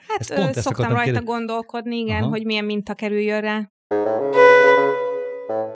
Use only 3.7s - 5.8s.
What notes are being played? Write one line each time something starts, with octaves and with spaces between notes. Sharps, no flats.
G#2
A2
C#3
C#3 B4
C#3
C#3
C#3
A2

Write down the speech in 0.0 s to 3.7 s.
Hát ezt pont szoktam rajta kérdezni. gondolkodni, igen, Aha. hogy milyen minta kerüljön rá.